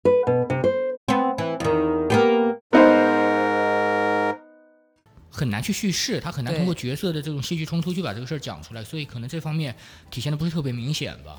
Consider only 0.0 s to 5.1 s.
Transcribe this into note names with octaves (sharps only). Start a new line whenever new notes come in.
B4
B2
C3
C5
B3 C4
E3
E2 D#3
A#3 B3 G4
G#2 B3 D#4 A#4 C5